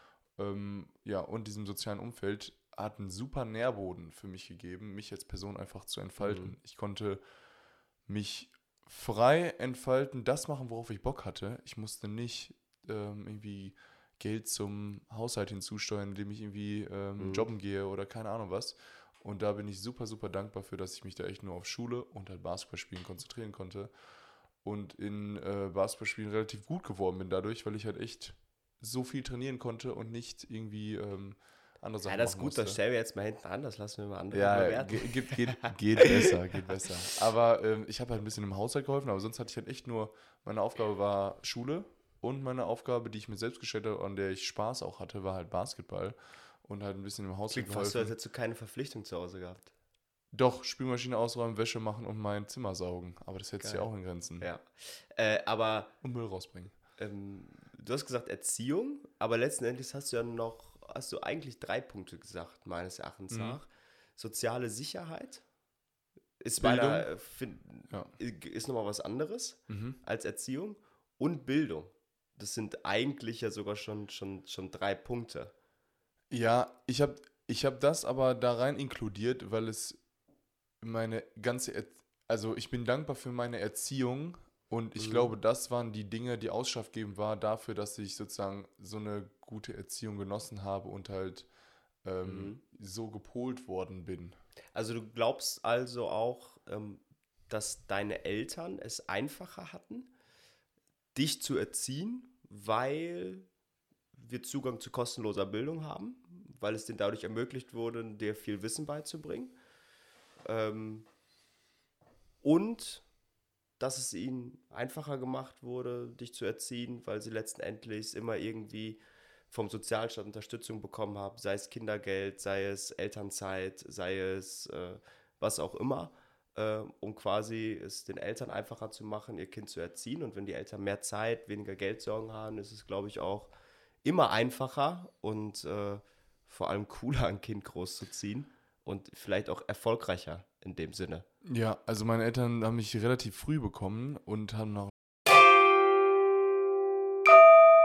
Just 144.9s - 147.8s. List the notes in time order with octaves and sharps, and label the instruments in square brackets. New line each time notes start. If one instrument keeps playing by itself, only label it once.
[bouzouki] F4 G4 C5
[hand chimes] E5 D#6 D7